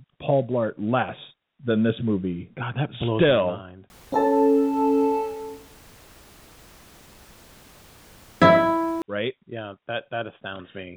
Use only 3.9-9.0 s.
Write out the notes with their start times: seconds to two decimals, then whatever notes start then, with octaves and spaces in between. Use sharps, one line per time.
4.12 C#4 A4 A5
8.42 E4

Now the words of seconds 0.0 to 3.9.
Paul Blart less than this movie. God, that blows Still, my mind.